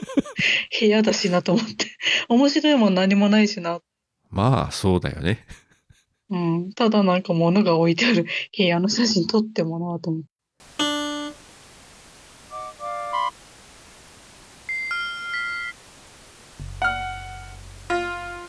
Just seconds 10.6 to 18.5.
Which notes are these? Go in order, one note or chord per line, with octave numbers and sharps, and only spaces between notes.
D4
D#5 F#5 D6
D5 F5 D6
B5 C6
C7
F6
B6
F#1
F#5 F6
F4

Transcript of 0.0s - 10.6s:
部屋だしなと思って。面白いもん何もないしな。まあ、そうだよね。うん。ただなんか物が置いてある部屋の写真撮ってもなと思って。